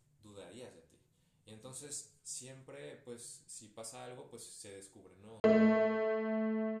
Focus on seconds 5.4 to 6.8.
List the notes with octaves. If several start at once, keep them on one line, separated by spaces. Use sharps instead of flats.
A3